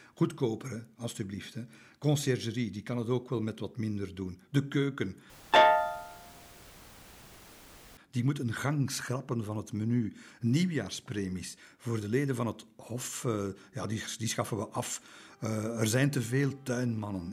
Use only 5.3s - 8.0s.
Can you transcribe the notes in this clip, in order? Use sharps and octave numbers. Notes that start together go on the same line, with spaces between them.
D#5 F5 A5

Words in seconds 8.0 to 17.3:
die moet een gang schrappen van het menu. Nieuwjaarspremies voor de leden van het Hof, uh, ja, die, die schaffen we af. Uh, er zijn te veel tuinmannen